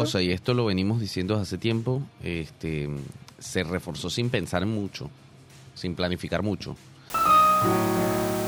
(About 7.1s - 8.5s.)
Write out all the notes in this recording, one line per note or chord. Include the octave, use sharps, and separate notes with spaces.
E6
B1 D#6
A2 F#3
B1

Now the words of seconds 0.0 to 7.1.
cosa, y esto lo venimos diciendo desde hace tiempo, este, se reforzó sin pensar en mucho, sin planificar mucho.